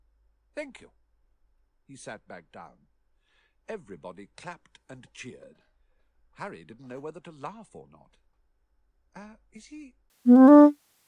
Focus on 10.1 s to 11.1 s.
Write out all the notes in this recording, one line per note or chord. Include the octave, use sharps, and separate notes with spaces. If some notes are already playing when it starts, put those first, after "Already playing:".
B3
C4
D4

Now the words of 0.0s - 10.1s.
Thank you. He sat back down. Everybody clapped and cheered. Harry didn't know whether to laugh or not. Uh, is he